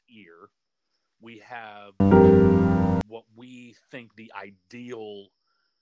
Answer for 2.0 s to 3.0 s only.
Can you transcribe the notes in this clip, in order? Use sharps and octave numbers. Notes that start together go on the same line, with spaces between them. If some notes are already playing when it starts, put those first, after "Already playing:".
Already playing: G2
F2 G4 A#4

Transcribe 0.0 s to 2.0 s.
ear, we have